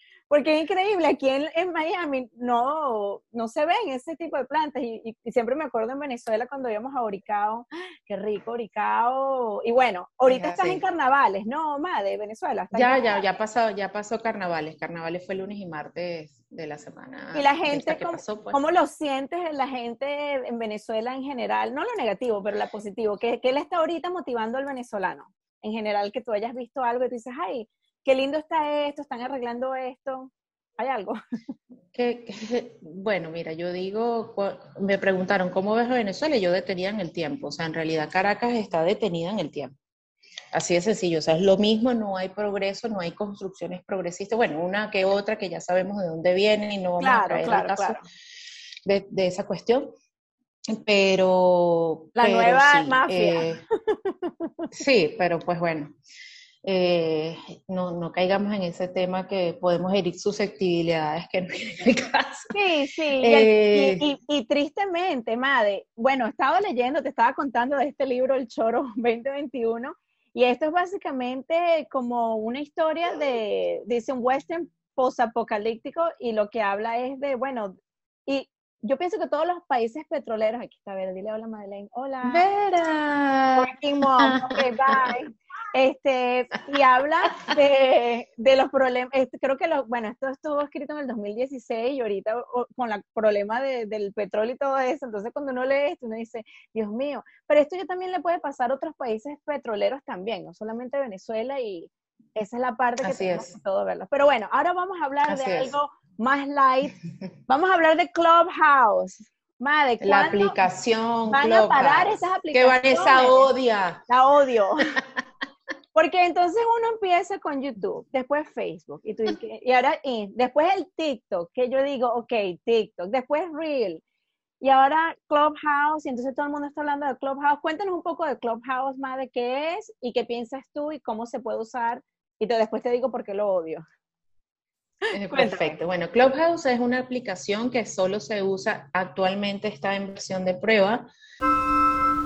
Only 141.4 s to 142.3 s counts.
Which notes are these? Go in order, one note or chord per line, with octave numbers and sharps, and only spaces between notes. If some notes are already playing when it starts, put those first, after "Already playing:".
D4 C5 E6